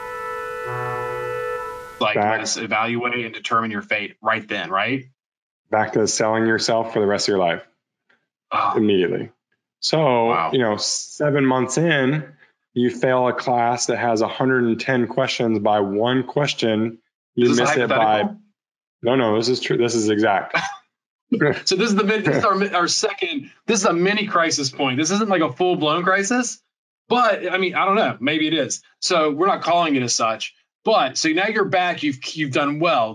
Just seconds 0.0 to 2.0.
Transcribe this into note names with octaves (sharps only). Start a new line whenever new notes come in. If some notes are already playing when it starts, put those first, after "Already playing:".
Already playing: A4 B4
B2